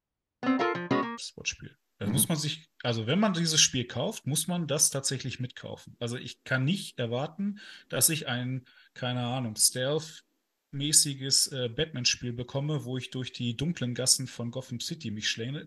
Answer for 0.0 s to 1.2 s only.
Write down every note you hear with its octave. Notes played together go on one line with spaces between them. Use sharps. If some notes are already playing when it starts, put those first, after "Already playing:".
B3 C4
F4 A4 A#4 F5 A5
F3
G#3 B3 C#4 F#4 C#5
A#3